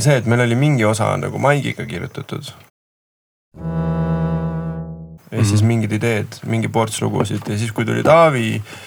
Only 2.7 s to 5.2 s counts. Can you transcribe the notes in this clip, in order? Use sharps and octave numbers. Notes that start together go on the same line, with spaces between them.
D#2 E3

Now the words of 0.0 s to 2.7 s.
see, et meil oli mingi osa nagu maigiga kirjutatud.